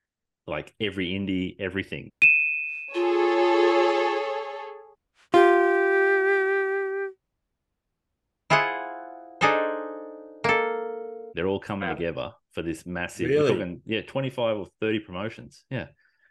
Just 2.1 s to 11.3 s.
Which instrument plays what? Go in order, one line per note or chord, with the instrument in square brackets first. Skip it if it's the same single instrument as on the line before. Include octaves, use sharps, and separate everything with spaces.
[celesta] D#7 E7
[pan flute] F4 [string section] G#4 A4 C#5
[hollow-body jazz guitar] F4 [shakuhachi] G4
[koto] E4 F4 G#4 C5 F#5
D4 D#4 G#4 A4 C5
A#3 A4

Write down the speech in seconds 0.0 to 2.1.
like every indie, everything.